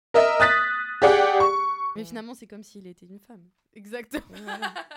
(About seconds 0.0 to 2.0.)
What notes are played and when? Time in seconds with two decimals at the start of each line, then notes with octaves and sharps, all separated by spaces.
0.14 A#4 D#5 E5
0.40 D#6 F#6 A6 B6
1.02 G4 G#4 D5 F#5 G5
1.40 C#6